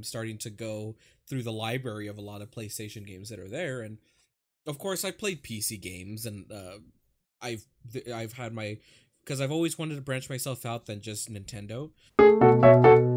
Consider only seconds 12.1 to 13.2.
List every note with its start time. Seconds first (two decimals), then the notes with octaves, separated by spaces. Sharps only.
12.19 A3 G#4
12.41 B2 F#4 A4
12.63 B2 C#5 E5
12.84 B2 F#4 A4